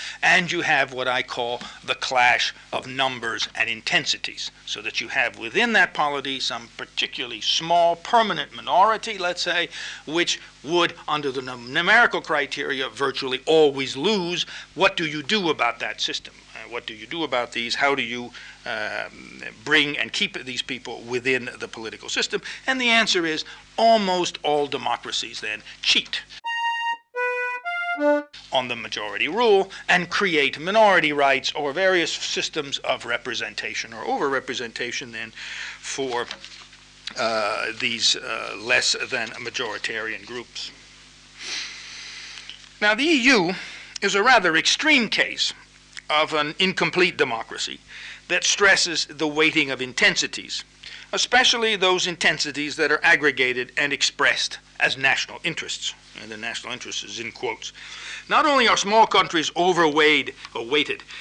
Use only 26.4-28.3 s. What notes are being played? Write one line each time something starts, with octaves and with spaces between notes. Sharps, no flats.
A#5
B4
F5
D4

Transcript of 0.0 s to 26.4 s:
and you have what I call the clash of numbers and intensities, so that you have within that polity some particularly small permanent minority, let's say, which would, under the numerical criteria, virtually always lose. What do you do about that system? What do you do about these? How do you um, bring and keep these people within the political system? And the answer is almost all democracies then cheat